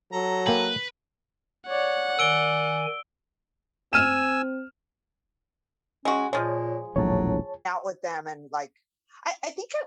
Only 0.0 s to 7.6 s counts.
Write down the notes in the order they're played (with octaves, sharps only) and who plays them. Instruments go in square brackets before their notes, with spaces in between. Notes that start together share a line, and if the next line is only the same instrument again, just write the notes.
[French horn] F#3 [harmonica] A4 A#5
[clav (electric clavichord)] A#3 G5 G#5 [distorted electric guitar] B4
[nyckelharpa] C#5 D5 [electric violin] F#5
[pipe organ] D#3 G#5 [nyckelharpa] D5 [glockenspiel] E6 D7 G7
[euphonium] C4 [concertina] G#5 E6 [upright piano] F6 D#7 E7
[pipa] G#3 F#4 [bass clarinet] C#4
[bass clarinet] A#2 [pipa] F3 G#3 [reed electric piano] C#5
[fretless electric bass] E1 A#1 A2 [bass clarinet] F#3 [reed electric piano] C#5 A5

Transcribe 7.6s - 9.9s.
out with them and like. I, I think it